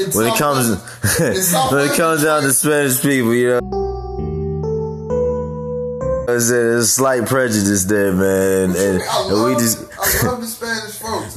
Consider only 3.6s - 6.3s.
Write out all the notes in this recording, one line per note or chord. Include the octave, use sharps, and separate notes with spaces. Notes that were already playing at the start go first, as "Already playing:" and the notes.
Already playing: B1 B2 G3 F#4
G4
E2 D#3 A3
A4
D#2 D#3 A3 B4
C2 C3 E3 C5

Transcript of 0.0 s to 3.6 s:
when it comes Southwest- in Southwest when it comes down to Spanish people, you know